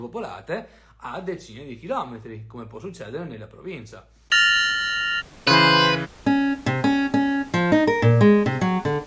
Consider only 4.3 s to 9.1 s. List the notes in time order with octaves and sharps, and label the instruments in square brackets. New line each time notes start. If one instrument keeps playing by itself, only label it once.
[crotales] F6 A6 A#6 F7 F#7
[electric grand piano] C#3 E3 [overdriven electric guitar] B4 [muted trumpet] C5
[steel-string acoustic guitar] C#4
C3
C#4
C#4
F3
D#4
A#4
A#2
G#3
C3
F#3
D3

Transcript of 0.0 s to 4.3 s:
popolate, a decine di chilometri, come può succedere nella provincia